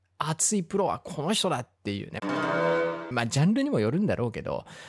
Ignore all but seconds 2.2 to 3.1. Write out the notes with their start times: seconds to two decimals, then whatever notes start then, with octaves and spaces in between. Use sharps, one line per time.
2.22 G2
2.29 C3
2.36 D#3
2.42 E2